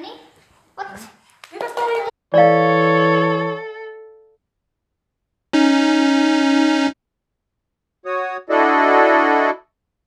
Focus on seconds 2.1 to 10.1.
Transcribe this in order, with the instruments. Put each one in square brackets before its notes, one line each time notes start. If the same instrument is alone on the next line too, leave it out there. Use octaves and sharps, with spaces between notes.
[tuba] E3 [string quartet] A4 [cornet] C#5 [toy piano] D5 F5
[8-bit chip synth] C#4 D#4
[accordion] F#4 C#5 D#6
D4 E4 F#4 A4 D5 D#5